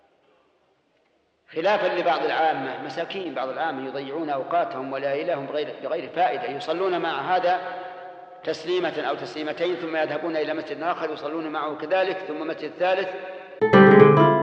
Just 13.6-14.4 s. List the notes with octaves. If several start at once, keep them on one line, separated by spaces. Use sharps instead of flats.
A4
D3 G3 C4 G4
D3 G#3
D3
E4 F4